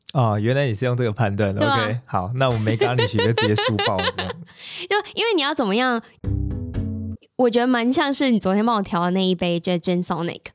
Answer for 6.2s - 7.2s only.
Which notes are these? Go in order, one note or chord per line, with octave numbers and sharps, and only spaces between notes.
C2 G2
E2
F#2 A3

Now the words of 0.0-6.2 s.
哦，原来你是用这个判断。啊、OK，好，那我没跟你学，就直接输爆了。就因为你要怎么样？